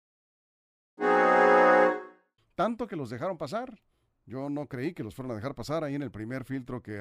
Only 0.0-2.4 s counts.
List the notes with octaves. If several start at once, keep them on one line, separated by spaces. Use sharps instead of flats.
F#3 B3 C4 D#4 F#4 G#4